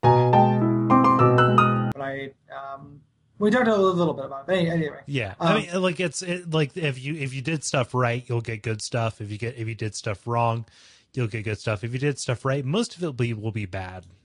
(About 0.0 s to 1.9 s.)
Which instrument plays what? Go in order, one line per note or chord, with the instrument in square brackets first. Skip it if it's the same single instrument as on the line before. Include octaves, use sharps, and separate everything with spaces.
[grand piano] B2 [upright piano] G#5 A#5
[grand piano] G#3 [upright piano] G5 A5
[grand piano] E4
[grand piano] C4 [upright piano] C6 D6
[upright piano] C6 D6
[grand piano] B2 [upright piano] D6 E6
[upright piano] E6 F#6
[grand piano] G#3
[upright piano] D#6 F6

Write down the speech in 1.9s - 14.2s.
When I um, we talked a little, bit about it. But anyway. Yeah, Um, I mean, like it's it, like if you if you did stuff right, you'll get good stuff. If you get if you did stuff wrong, you'll get good stuff. If you did stuff right, most of it will be will be bad.